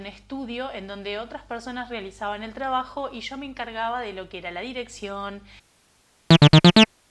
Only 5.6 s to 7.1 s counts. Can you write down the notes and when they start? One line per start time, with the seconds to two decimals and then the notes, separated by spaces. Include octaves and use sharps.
6.30 E3
6.42 D3
6.53 D#3
6.64 F3
6.76 A3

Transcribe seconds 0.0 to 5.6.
un estudio en donde otras personas realizaban el trabajo y yo me encargaba de lo que era la dirección,